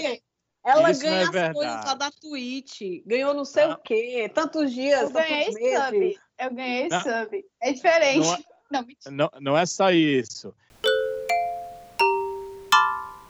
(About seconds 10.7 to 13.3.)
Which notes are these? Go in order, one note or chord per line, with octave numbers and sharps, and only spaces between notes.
A4 C5 F#6
F5 D7
G4 A#5
A5 B5 C6 D6 F6 A6